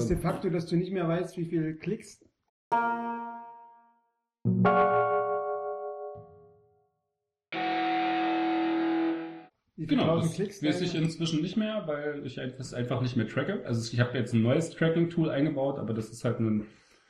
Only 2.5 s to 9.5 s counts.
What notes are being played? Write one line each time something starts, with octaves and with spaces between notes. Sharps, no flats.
A#3
A#2 F#3
G#4 D5 F5 F#5 C#6 F6
E3 F#4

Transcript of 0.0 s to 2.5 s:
ist de äh, facto, dass du nicht mehr weißt, wie viele Klicks